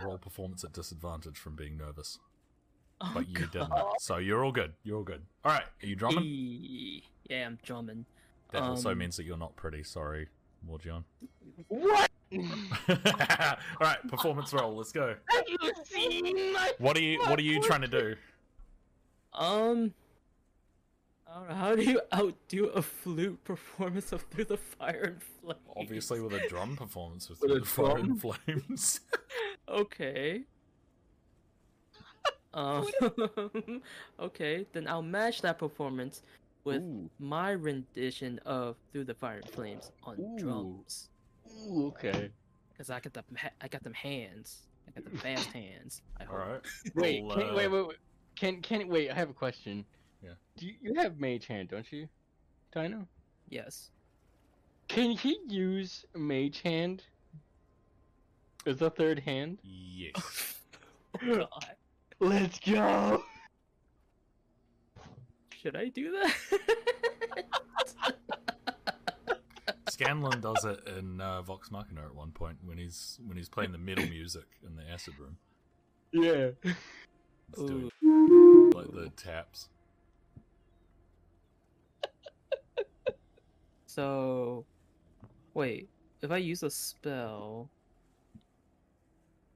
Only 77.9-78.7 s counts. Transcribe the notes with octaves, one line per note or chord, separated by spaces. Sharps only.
D#4
F4
D#4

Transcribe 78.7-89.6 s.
like the taps. So, wait. If I use a spell,